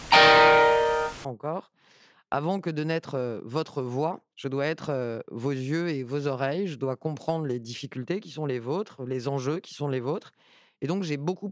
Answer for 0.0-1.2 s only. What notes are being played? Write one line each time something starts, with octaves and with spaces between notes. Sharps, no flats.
A#4 B4 D5 D#5 G5 A#5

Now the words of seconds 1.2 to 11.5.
encore. Avant que de naître euh, votre voix, je dois être euh, vos yeux et vos oreilles, je dois comprendre les difficultés qui sont les vôtres, les enjeux qui sont les vôtres. Et donc j'ai beaucoup